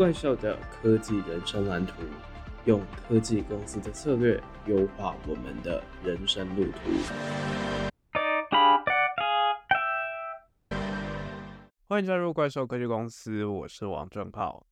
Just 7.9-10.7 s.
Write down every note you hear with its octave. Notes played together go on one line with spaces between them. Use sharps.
D#4 D5
D4 G4 G#4 F5 B5
D5 F#5
G#4 F5
E5 G5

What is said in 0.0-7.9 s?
怪兽的科技人生蓝图，用科技公司的策略优化我们的人生路途。